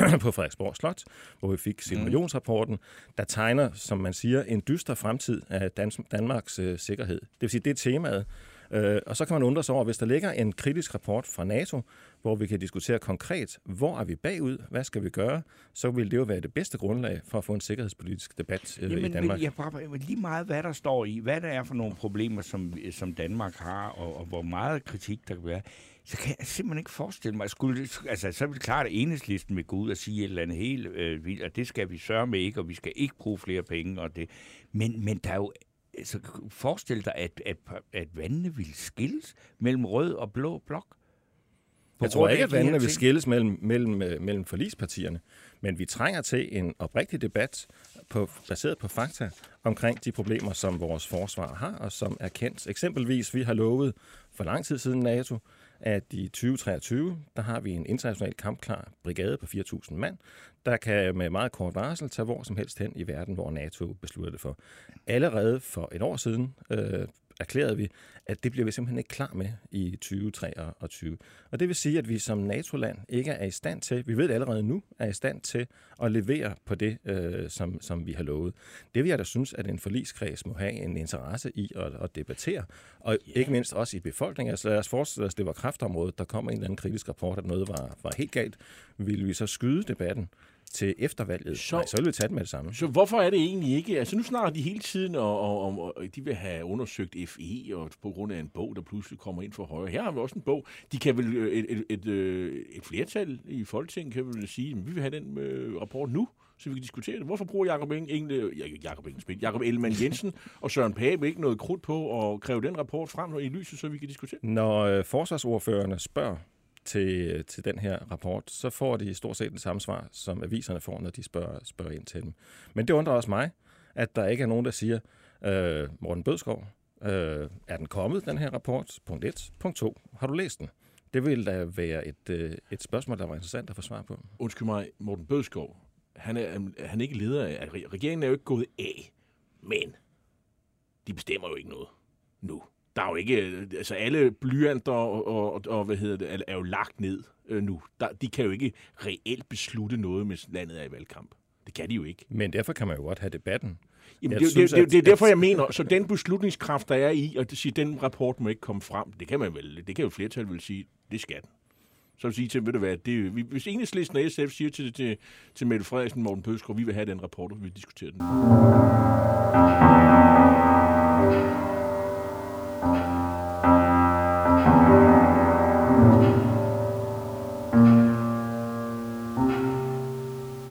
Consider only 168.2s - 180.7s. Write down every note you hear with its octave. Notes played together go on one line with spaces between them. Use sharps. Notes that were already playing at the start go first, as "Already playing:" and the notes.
Already playing: F2
C3
A#2
A2
G2
F2
F2
E2
F2
F2
G2
F2
F2
F2
E2
G2
F2
C3
A#2
A2
G2
A#2
C3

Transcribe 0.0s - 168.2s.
på Frederiksborg Slot, hvor vi fik simulationsrapporten, der tegner, som man siger, en dyster fremtid af Dans- Danmarks øh, sikkerhed. Det vil sige, det er temaet. Øh, og så kan man undre sig over, hvis der ligger en kritisk rapport fra NATO, hvor vi kan diskutere konkret, hvor er vi bagud, hvad skal vi gøre, så vil det jo være det bedste grundlag for at få en sikkerhedspolitisk debat øh, i Jamen, Danmark. men, jeg bare, lige meget, hvad der står i, hvad der er for nogle problemer, som, som Danmark har, og, og hvor meget kritik der kan være, så kan jeg simpelthen ikke forestille mig, skulle, altså, så er det klart, at enhedslisten vil gå ud og sige et eller andet helt øh, vildt, og det skal vi sørge med ikke, og vi skal ikke bruge flere penge, og det. Men, men der er jo, altså, forestil dig, at, at, at vandene vil skilles mellem rød og blå blok. På Jeg tror ikke, at vandene vil skilles mellem, mellem, øh, mellem forlispartierne, men vi trænger til en oprigtig debat på, baseret på fakta omkring de problemer, som vores forsvar har og som er kendt. Eksempelvis, vi har lovet for lang tid siden NATO, at i 2023, der har vi en international kampklar brigade på 4.000 mand, der kan med meget kort varsel tage hvor som helst hen i verden, hvor NATO beslutter det for. Allerede for et år siden øh, erklærede vi, at det bliver vi simpelthen ikke klar med i 2023. Og det vil sige, at vi som NATO-land ikke er i stand til, vi ved det allerede nu, er i stand til at levere på det, øh, som, som vi har lovet. Det vil jeg da synes, at en forligskreds må have en interesse i at, at debattere, og yeah. ikke mindst også i befolkningen. Altså lad os forestille os, at det var kraftområdet, der kom en eller anden kritisk rapport, at noget var, var helt galt. Ville vi så skyde debatten til eftervalget? Så-. Nej, så ville vi tage det med det samme. Så hvorfor er det egentlig ikke? Altså nu snakker de hele tiden om, om, om og de vil have undersøgt FE, og på grund af en bog, der pludselig kommer ind for højre. Her har vi også en bog. De kan vel, øh, et, et, et, øh, et flertal i Folketinget kan vel sige, at vi vil have den øh, rapport nu, så vi kan diskutere det. Hvorfor bruger Jacob Eng, Eng, Jacob Eng, Jacob Ellemann Jensen og Søren Pape ikke noget krudt på at kræve den rapport frem i lyset, så vi kan diskutere den? Når forsvarsordførerne spørger til, til den her rapport, så får de stort set det samme svar, som aviserne får, når de spørger, spørger ind til dem. Men det undrer også mig, at der ikke er nogen, der siger, øh, Morten Bødskov, øh, er den kommet, den her rapport? Punkt 1. Punkt 2. Har du læst den? Det ville da være et, øh, et spørgsmål, der var interessant at få svar på. Undskyld mig, Morten Bødskov, han er, han er ikke leder af, regeringen er jo ikke gået af, men de bestemmer jo ikke noget nu. Der er jo ikke, altså alle blyanter og, og, og hvad hedder det, er- jo lagt ned øh, nu. Der, de kan jo ikke reelt beslutte noget, hvis landet er i valgkamp. Det kan de jo ikke. Men derfor kan man jo godt have debatten. Jamen, det, synes, det, det, at- det er derfor, jeg mener, så den beslutningskraft, der er i, og det siger, den rapport må ikke komme frem, det kan man vel, det kan jo flertal vel sige, det skal den. Så vil sige til, ved du hvad, det, vi- hvis enhedslisten og SF siger til, til, til Mette Frederiksen, Morten Bødskov, vi vil have den rapport, og vi vil diskutere den